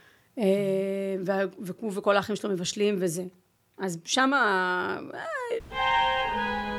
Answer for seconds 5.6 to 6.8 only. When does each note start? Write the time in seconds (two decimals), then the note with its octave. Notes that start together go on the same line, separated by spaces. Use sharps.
5.74 C5 G5 G#5 A#5
6.32 G#3 B4 G#5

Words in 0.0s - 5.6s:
אה, וכל האחים שלו מבשלים וזה. אז שמה, אה,